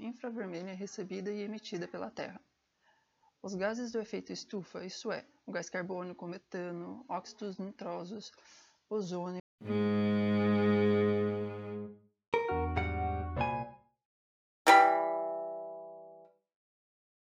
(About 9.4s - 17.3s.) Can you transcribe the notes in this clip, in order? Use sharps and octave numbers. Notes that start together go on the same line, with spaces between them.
G#2 G#3
A#4
E2 D4 F#4 F6
G#2 G3 F#5
C2 A#2 C5 D5 G#5 B5
E3 G3 B5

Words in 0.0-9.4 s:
infravermelha recebida e emitida pela Terra. Os gases do efeito estufa, isso é, o gás carbônico, metano, óxidos nitrosos, ozônio